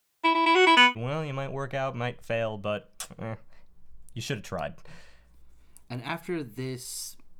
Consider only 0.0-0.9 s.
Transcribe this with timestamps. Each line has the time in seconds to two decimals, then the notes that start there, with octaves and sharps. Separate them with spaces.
0.24 E4
0.35 E4
0.46 E4
0.55 F#4
0.67 E4
0.76 B3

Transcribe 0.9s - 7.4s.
Well, you might work out, might fail, but eh, you should have tried. And after this